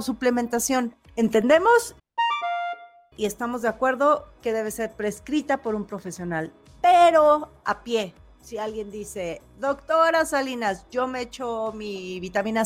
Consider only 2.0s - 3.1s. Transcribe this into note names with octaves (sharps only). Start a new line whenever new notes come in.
A#5
D6
F5